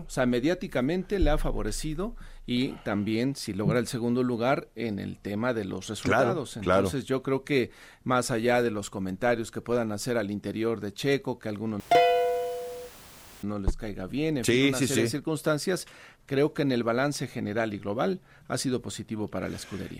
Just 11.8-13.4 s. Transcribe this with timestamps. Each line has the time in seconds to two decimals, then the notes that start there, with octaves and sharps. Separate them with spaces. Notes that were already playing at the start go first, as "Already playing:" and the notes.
11.91 B4 F5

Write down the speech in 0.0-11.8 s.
O sea, mediáticamente le ha favorecido y también si logra el segundo lugar en el tema de los resultados. Entonces yo creo que más allá de los comentarios que puedan hacer al interior de Checo, que a algunos